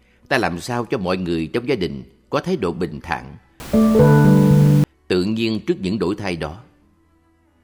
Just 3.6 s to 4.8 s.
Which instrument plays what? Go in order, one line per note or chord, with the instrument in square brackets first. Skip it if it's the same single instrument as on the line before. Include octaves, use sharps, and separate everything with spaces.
[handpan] A3 D5
A4
D3 B4
G3
D3